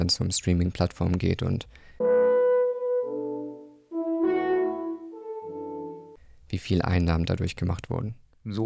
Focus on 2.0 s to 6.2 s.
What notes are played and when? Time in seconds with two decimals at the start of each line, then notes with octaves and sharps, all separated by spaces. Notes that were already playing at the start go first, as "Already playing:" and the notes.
Already playing: F#2 F#3 A3 B4
2.73 B4
3.02 B2 B3 D4 A4
3.92 E4
4.22 E2 E3 A3 F#4
4.53 E4
5.13 A4
5.43 F#2 E3 D4 A4